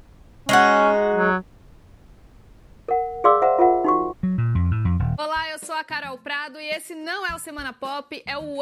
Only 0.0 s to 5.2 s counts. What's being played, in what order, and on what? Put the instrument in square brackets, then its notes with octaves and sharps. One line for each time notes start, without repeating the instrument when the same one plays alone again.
[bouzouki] G#3 D#4 F#4 [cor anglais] C#4
[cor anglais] F#3
[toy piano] A#4 F#5
G#4 D5 F5 C6 D6 E6
C5 E5 F#5 A#5
F4 A#4 E5 F#5
D#4 F#4 C#6
[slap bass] F#3
A#2
F2
A2
F2
D#1